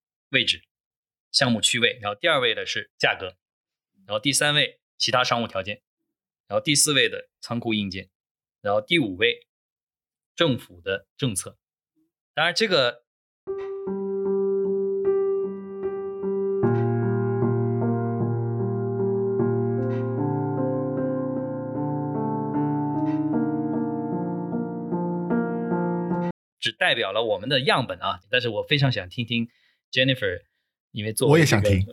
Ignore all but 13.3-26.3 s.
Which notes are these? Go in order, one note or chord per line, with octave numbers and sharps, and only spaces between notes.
G4
G3
G3
G3
G4
G3
G4
G3
A#2
G3
A#2
A#3
A#2
G3
G3
A#2
C4
D3
C4
C4
C4
D3
A3
D3
D#4
A#3
A#3
F3
A#3
F3
A#3
F3
F3